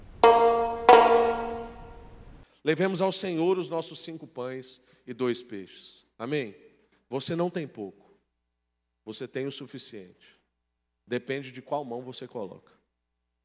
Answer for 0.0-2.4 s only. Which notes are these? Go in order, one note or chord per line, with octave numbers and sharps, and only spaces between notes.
A#3
B3
A#3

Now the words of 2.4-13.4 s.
Levemos ao Senhor os nossos cinco pães e dois peixes. Amém? Você não tem pouco, você tem o suficiente. Depende de qual mão você coloca.